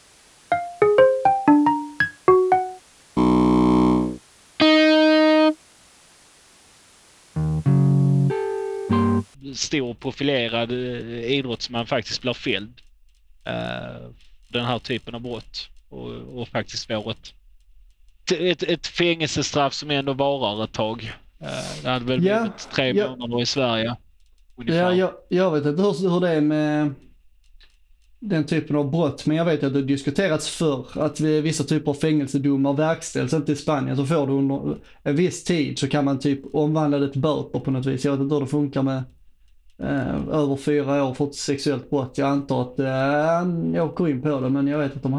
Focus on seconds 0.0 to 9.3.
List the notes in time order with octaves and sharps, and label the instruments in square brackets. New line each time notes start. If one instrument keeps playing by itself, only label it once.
[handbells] F5
G#4
C5
G5
D4
A#5
G#6
F#4
F#5
[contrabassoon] B1
[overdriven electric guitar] D#4
[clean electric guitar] D#2
C#3 F#3
G4 A4
G2 A#3 G4 C6